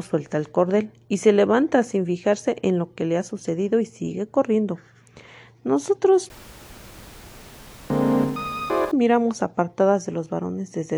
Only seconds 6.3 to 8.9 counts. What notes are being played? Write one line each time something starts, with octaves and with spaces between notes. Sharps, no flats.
D3 G#3 A#3 C4
D#6
E4 F#4 G#4 C5 D5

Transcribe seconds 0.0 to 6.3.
suelta el cordel y se levanta sin fijarse en lo que le ha sucedido y sigue corriendo. Nosotros